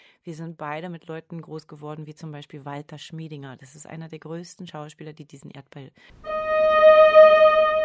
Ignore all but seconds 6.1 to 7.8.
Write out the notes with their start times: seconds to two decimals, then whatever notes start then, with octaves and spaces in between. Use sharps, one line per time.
6.27 D#5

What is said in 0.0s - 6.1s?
wir sind beide mit Leuten groß geworden, wie zum Beispiel Walter Schmiedinger. Das ist einer der größten Schauspieler, die diesen Erdball